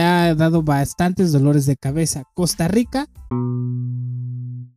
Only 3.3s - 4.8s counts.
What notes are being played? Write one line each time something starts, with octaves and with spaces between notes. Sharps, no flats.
B2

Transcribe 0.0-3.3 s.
ha dado bastantes dolores de cabeza. Costa Rica